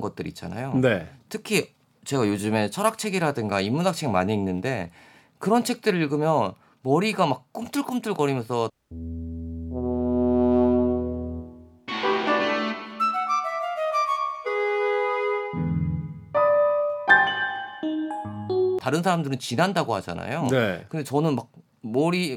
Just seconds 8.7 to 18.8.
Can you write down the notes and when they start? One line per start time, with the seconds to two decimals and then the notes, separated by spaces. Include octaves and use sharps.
8.91 E2
9.72 B2
11.88 A2 F#4
12.03 G4 B4
12.27 D4
12.40 A3
13.00 E6
13.13 F#5
13.28 D6
13.44 E5
13.62 F5
13.76 D#5
13.93 D6
14.07 C#6
14.45 G#4 B4
15.53 E2 G#2 D3
16.34 D5 B5 D#6
17.08 G5 G#5 C6 G6 A6
17.27 F#7
17.83 D#4
18.11 G#5
18.25 G#2
18.50 F#4